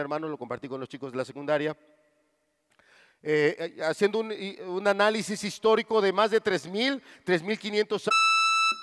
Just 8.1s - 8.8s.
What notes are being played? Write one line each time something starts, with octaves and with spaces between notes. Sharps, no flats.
E6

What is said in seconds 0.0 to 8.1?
hermanos, lo compartí con los chicos de la secundaria, eh, haciendo un, un, análisis histórico de más de 3.000, 3.500